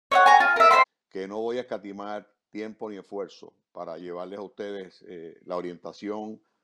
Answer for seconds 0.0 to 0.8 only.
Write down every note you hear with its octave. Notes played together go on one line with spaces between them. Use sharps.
C#5 D#5 F#5
G#5 A#5
F4
A#4 E5
C5 E5 B5 C6